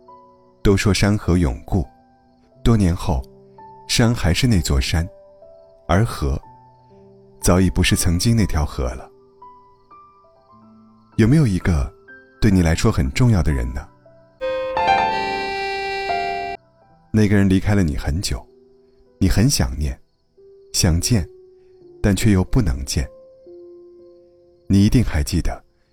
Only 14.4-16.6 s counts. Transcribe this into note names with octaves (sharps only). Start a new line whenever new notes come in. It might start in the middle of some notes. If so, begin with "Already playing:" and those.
Already playing: D#4 C5
F4 A5
G5
A5
G4
F5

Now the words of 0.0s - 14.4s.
都说山河永固，多年后，山还是那座山，而河，早已不是曾经那条河了。有没有一个，对你来说很重要的人呢？